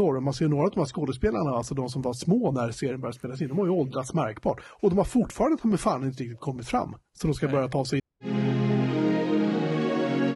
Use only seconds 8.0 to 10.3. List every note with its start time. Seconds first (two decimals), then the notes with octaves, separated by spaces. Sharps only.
8.20 C3 F3 G#3 C4 G#4
8.49 G#4
8.78 F3 G#3 D#4 A#4
9.35 D#3 A#3 C#4 F#4
9.64 C#5
9.93 C#3 F#3 A#3 C#5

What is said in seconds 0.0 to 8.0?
norr. Och man ser några av de här skådespelarna, alltså de som var små när serien började spelas in, de har ju åldrats märkbart. Och de har fortfarande ta fan inte riktigt kommit fram. Så de ska Nej. börja ta sig